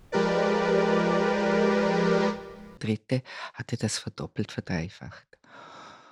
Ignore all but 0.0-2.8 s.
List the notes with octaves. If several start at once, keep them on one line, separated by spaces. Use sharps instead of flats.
F3 G#3 G4 A#4 B4 D5